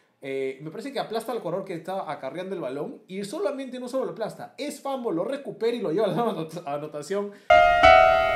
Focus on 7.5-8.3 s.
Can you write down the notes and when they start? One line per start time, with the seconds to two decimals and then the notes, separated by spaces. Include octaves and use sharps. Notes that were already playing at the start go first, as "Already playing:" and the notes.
Already playing: D#5 F5
7.83 E5 F#5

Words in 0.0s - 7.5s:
Eh, me parece que aplasta al corredor que estaba acarreando el balón y solamente no solo lo aplasta, es fumble, lo recupera y lo lleva a la anot- anotación.